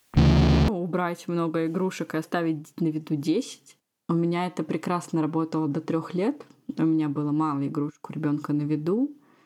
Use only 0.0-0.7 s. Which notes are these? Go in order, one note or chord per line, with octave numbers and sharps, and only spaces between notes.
D2 C#3 E3 A3